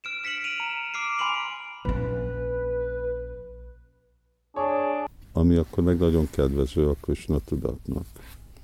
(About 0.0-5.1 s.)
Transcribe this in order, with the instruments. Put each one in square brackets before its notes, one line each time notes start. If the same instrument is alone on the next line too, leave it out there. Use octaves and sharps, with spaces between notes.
[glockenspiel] F6 D7 E7
F6 B6 C#7 D7 F#7
D#7 F7
A#5
D6 F6 C7 D7
G#5 B5 C6 D7 F#7
[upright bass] A#1 C#4 [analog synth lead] B4
[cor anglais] D4 [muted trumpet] G#4 [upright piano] C#5